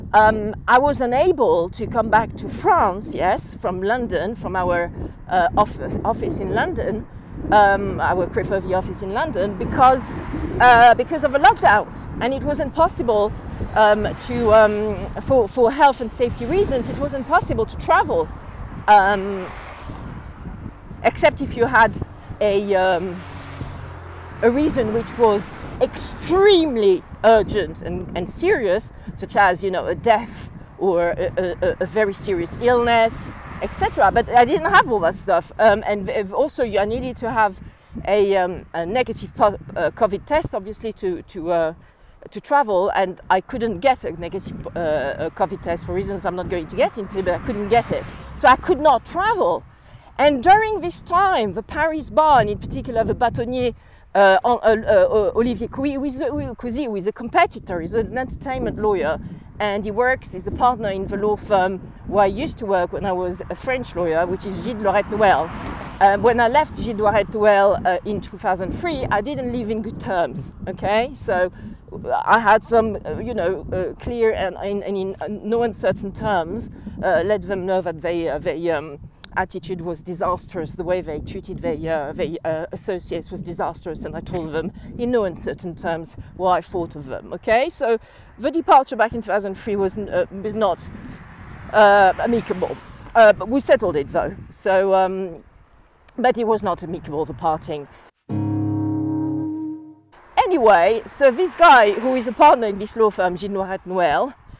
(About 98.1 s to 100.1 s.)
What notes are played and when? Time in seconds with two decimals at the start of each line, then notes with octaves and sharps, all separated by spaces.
98.29 G#2 C#3 D#4 A#4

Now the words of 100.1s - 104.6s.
Anyway, so this guy who is a partner in this law firm, Gide Loyrette Nouel,